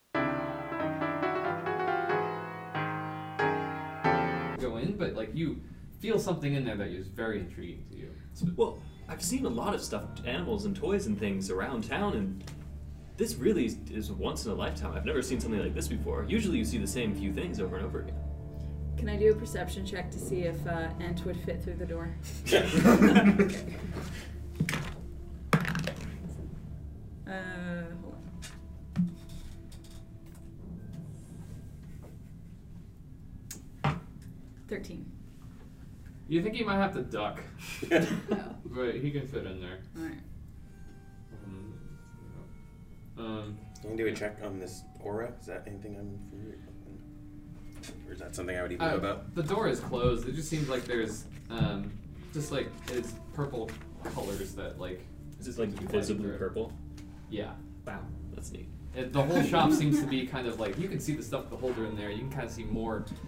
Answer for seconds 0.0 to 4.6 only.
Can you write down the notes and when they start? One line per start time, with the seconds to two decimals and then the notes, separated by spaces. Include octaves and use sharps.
0.15 C#2 C3 D#3 D4 E4
0.72 E4
0.79 F#2 D#4
0.83 D#3
1.01 D4 E4
1.22 E4 F#4
1.35 F#4
1.44 G2 E3 F4 G4
1.66 F#4 G#4
1.79 F#4
1.87 F4 G4
2.09 G#2 E3 F#4 G#4
2.75 G#2 D#3
3.39 F#2 D#3 G#4 A#4
4.04 E2 C#3 F3 G4 A4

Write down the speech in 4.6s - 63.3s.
go in, but like you feel something in there that is very intriguing to you. Well, I've seen a lot of stuffed animals and toys and things around town, and this really is, is once in a lifetime. I've never seen something like this before. Usually you see the same few things over and over again. Can I do a perception check to see if uh, Ent would fit through the door? Thirteen. You think he might have to duck, Oh, but he can fit in there. all right. Um, Can you do a check on this aura? Is that anything I'm familiar with? Or is that something I would even know Uh, about? The door is closed. It just seems like there's um, just like it's purple colors that like Is this like Keep visibly lighting through it. purple? yeah. Wow, that's neat. It, the whole shop seems to be kind of like you can see the stuff the holder in there. You can kind of see more